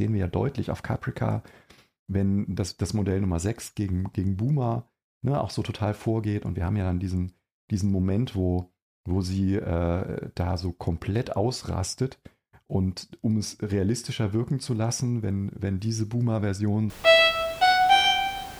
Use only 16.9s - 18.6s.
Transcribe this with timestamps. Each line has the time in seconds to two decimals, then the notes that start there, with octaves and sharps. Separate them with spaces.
17.05 E5
17.62 F#5
17.90 G5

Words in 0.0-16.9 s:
sehen wir ja deutlich auf Caprica wenn das, das Modell Nummer 6 gegen, gegen Boomer ne, auch so total vorgeht. Und wir haben ja dann diesen, diesen Moment, wo, wo sie äh, da so komplett ausrastet. Und um es realistischer wirken zu lassen, wenn, wenn diese Boomer-Version